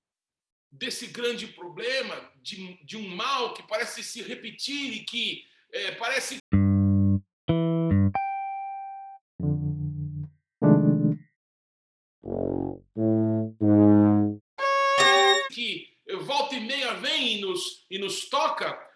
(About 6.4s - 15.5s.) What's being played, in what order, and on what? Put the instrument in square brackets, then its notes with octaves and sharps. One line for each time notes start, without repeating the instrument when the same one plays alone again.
[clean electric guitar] G2
E3
G2
G5
[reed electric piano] F2 D3
C3 D#3 F3 G#3 A3 D4
[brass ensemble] F#1
A2
G#2
[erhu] C#5
[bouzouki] B3 G4 [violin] A#6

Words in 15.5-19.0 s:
que volta e meia vem e nos, e nos toca?